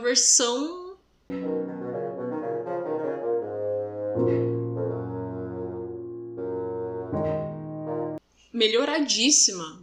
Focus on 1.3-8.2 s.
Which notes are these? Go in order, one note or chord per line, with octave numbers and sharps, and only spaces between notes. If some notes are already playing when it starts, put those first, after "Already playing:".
Already playing: F#3 C#4 F#4 B4
B2 D#3
B2 D#3
B2
A#2 C#3
B2
D#3
A#2 C#3
C#3 F3
B2 D#3
D#3
A#2 C#3
A#2
G#2
A#2 F3 A#3 C#4 F#4
F2
F#2
F#2
D#3 G#3 D#4
A#2